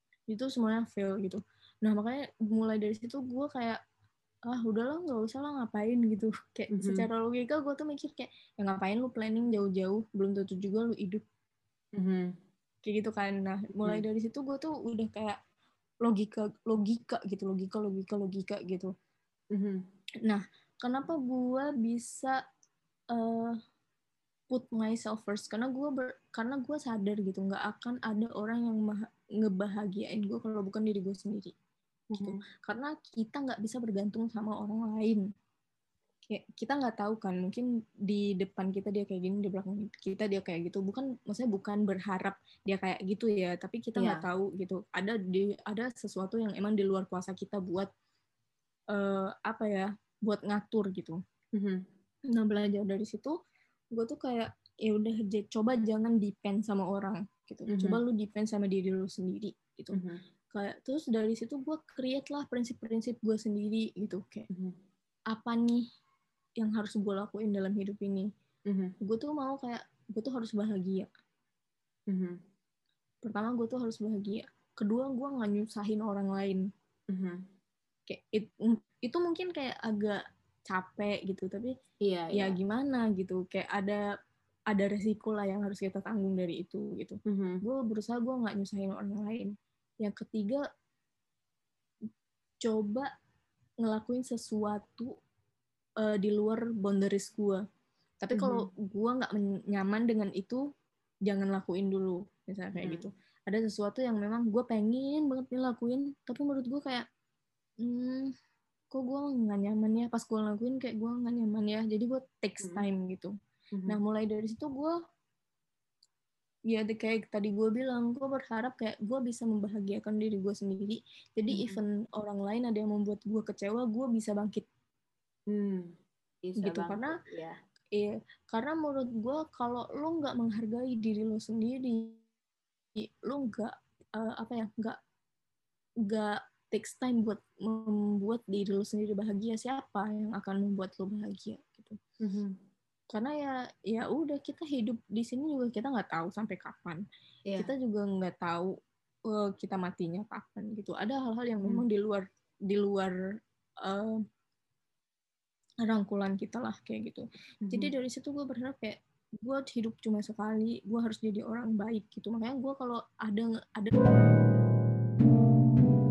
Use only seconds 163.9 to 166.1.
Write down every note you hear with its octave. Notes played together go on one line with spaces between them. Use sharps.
B2 F#3 A3 C#4 B4 C5
A#2 D#3 G3 D#5 F#5
C3 A3 A#3 D4
C#3 G3 B3